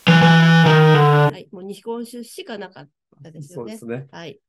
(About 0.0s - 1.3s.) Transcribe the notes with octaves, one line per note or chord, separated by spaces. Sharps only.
E3
E3
D#3
D3